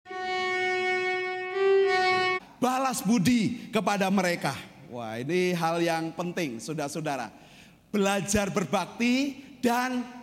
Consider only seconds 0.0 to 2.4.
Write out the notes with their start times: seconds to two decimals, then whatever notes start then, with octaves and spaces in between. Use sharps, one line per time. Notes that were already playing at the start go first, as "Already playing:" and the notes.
0.11 F#4
1.51 G4
1.87 F#4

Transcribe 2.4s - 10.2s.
balas budi kepada mereka. Wah, ini hal yang penting, saudara-saudara. Belajar berbakti dan